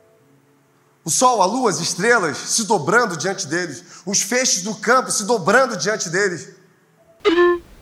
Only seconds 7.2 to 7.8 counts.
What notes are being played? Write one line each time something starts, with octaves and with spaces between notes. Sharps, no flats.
G#4
E4
F4